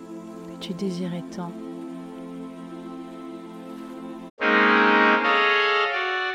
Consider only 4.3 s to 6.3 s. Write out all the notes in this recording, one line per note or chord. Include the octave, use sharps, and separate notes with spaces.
G#3 A#3 C4 C#4 D#4
G#4 A4 C#5 D#5 F5
F#4 D5